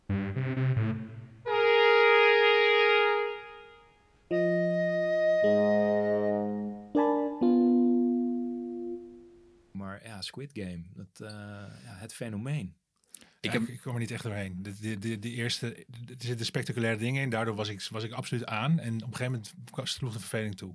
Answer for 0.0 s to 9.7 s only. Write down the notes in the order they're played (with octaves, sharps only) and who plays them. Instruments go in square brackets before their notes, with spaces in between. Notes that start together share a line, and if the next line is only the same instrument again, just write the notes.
[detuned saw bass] G2
C3
C3
A2
[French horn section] G#4 A#4
[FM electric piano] F3 [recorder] D#5
[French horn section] G#2 [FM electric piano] G#3
[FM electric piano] D4 A#4 D5 G#5 A5 B5
B3 F4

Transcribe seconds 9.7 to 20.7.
Maar ja, Squid Game, dat, eh, ja, het fenomeen. Ik, heb, ik kwam er niet echt doorheen. De, de, de, de eerste, er zitten spectaculaire dingen in. Daardoor was ik, was ik absoluut aan. En op een gegeven moment sloeg de verveling toe.